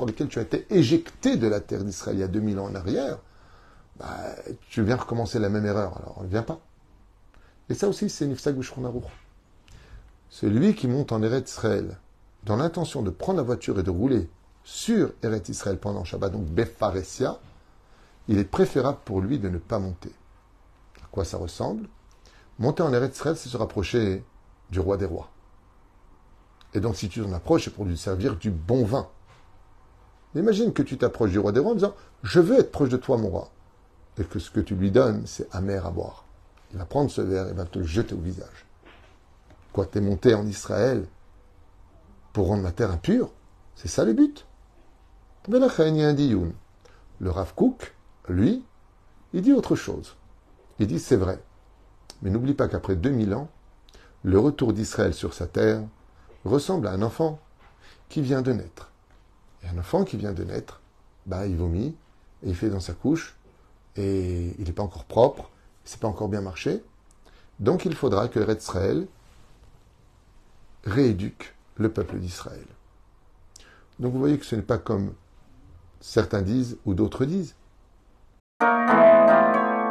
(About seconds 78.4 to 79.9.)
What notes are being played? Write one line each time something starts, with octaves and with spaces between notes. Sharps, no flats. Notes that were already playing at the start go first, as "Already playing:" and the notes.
A#3 D#4 A#4 C#5
E3 G#3 A3 B3
D#4 F4 G4
C#5